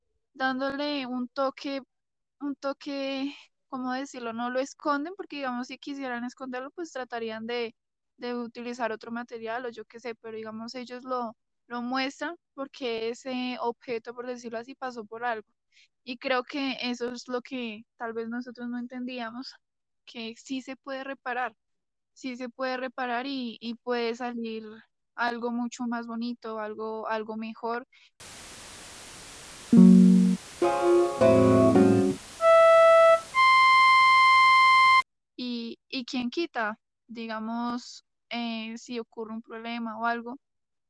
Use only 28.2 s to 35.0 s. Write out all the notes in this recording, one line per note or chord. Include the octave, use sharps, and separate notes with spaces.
F#3 A#3
F3 C#4 F4 G#4
F2 A2 F#3 G#3 E4 F#4 C5
F3 G3 C#4 F#4
E5
C6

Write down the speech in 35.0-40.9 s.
Y, y quién quita, digamos, eh, si ocurre un problema o algo,